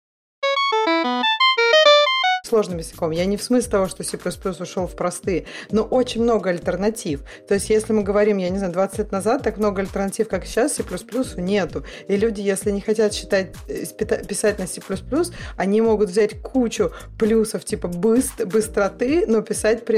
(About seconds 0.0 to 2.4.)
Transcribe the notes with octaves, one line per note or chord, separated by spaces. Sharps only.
C#5
C#6
A4
E4
B3
A5
C6
A#4
D#5
D5
C6
F#5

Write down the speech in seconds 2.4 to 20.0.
сложным языком. Я не в смысле того, что C++ ушел в простые, но очень много альтернатив. То есть, если мы говорим, я не знаю, 20 лет назад, так много альтернатив, как сейчас, C++ нету. И люди, если не хотят считать, э, писать на C++, они могут взять кучу плюсов типа быстр, быстроты, но писать при